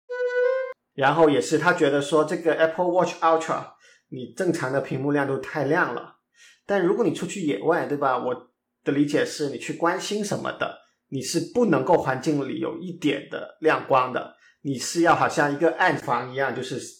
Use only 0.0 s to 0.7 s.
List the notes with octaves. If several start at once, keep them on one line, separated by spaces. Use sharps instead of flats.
B4
B4
C5